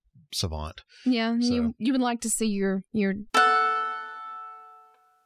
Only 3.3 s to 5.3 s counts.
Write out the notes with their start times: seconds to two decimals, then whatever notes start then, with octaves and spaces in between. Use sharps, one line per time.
3.34 A4 F#5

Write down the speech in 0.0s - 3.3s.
savant. yeah, So- you you would like to see your your